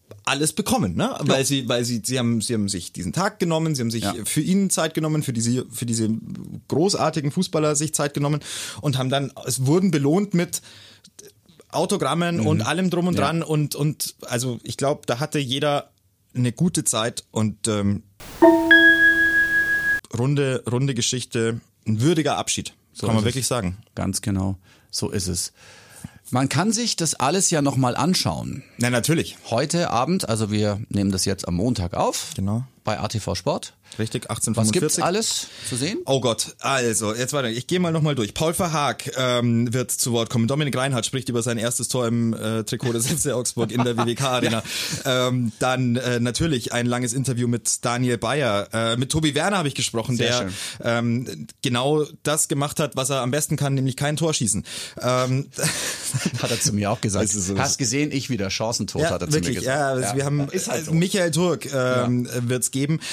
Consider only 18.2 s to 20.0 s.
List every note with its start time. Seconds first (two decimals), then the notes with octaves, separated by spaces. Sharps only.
18.42 E4 E5
18.71 G#6